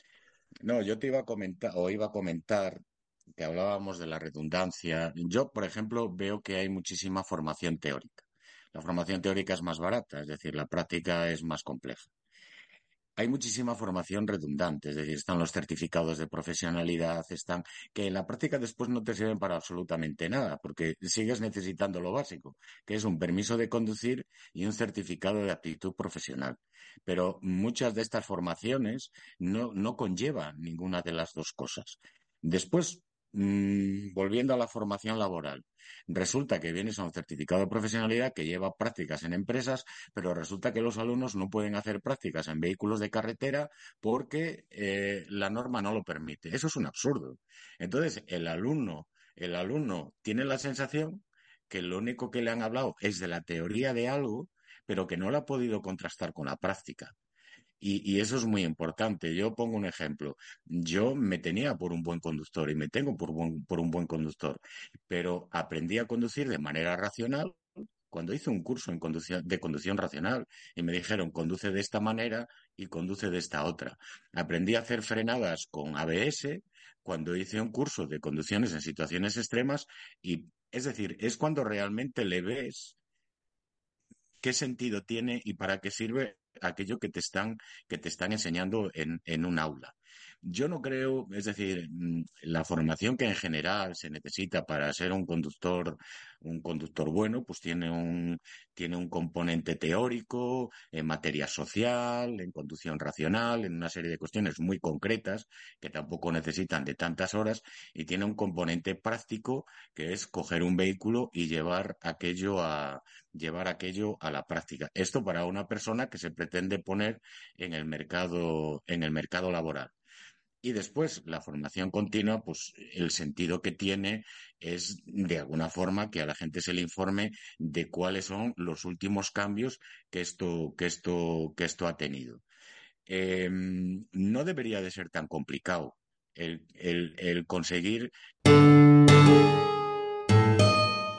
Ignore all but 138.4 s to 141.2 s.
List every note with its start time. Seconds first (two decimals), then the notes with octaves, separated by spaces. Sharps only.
138.46 D3
139.08 D3
139.26 G#4
140.29 A2
140.59 D#5